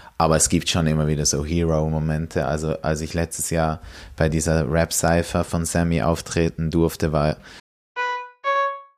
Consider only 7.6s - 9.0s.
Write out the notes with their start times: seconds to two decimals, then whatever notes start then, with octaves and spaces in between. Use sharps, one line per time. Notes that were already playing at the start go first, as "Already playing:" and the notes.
7.97 B4
8.45 C#5